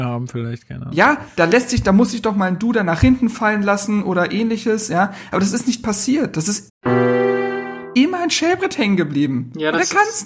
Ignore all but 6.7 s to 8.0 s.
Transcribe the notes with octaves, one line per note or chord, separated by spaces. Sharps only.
B2 E3 F4 G4 C5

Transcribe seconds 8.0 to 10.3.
immer ein Schellbrett hängen geblieben. Ja, und das er kann's